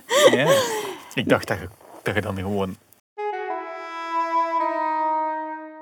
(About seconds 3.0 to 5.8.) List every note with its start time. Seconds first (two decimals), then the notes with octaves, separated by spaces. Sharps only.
3.18 G#4
3.33 F#4
3.50 E4
4.60 D#4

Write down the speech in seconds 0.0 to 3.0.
Ja. Ik dacht dat je, dat je dan gewoon